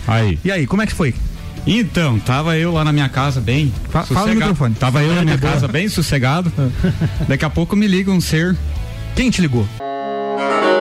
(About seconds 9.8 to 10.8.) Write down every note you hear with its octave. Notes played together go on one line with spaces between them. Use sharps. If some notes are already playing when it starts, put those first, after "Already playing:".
Already playing: C#3
G#3
C#3
C3 D#3
D#3 F#3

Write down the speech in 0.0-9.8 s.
Aí. E aí, como é que foi? Então, tava eu lá na minha casa bem. Fa- fala no sossegado. microfone. Tava eu na minha casa bem sossegado. Daqui a pouco me liga um ser. Quem te ligou?